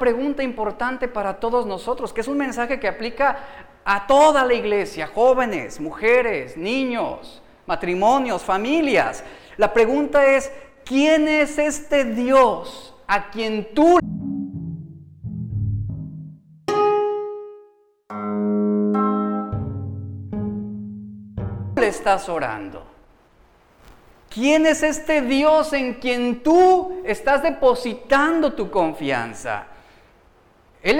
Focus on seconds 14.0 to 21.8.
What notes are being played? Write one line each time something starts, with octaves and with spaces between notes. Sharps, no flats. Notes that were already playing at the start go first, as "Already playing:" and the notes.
E3 G#3 A#3 C4
F3 G3 G#3 C#4
F#2 D3 E3
A#2 E3 G#3
F1 G#2 C#3
D#3 G3 A#3 C4
G#4
G#2
C4
G2 A#2 C#3 A3
F#2 A2 G#3
G2 A#2 G3